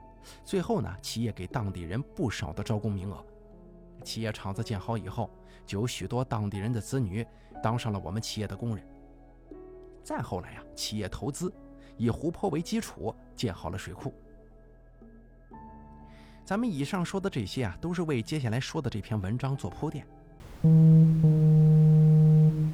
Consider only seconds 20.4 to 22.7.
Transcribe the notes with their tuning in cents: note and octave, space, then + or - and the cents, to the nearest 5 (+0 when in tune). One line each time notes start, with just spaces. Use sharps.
D#3 +45
D#3 -5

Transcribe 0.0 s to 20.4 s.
最后呢，企业给当地人不少的招工名额。企业厂子建好以后，就有许多当地人的子女当上了我们企业的工人。再后来呀，企业投资以湖泊为基础建好了水库。咱们以上说的这些啊，都是为接下来说的这篇文章做铺垫。